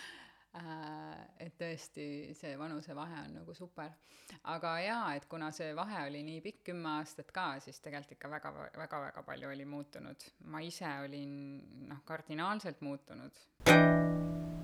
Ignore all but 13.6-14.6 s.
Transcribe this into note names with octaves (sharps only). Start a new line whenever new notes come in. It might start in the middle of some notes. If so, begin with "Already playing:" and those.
E3 D4 D#5 G5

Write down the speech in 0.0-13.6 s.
Äh, et tõesti, see vanusevahe on nagu super. aga jaa, et kuna see vahe oli nii pikk, kümme aastat ka, siis tegelikult ikka väga, väga, väga palju oli muutunud. ma ise olin noh, kardinaalselt muutunud.